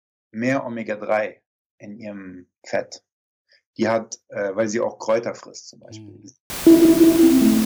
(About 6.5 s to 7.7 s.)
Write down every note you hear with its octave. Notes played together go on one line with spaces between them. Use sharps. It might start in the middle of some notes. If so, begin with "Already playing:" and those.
E4
E4
E4
C4
A3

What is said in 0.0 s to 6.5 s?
mehr Omega-3 in ihrem Fett. Die hat, äh, weil sie auch Kräuter frisst zum Beispiel, mhm.